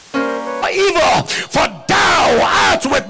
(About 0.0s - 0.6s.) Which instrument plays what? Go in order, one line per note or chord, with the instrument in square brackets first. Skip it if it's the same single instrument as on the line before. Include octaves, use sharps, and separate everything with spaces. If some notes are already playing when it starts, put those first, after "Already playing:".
[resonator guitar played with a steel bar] G3 A#3 C#4 [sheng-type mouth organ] A#4 C5
[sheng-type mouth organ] B4 C#5